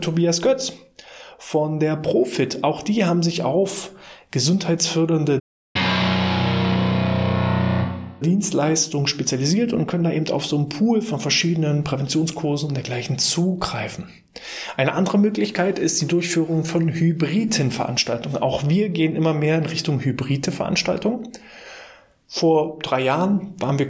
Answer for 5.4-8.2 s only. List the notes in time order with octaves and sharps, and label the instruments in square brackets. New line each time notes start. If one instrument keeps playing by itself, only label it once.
[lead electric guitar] F#2 B2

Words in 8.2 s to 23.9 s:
Dienstleistungen spezialisiert und können da eben auf so einen Pool von verschiedenen Präventionskursen und dergleichen zugreifen. Eine andere Möglichkeit ist die Durchführung von hybriden Veranstaltungen. Auch wir gehen immer mehr in Richtung hybride Veranstaltungen. Vor drei Jahren waren wir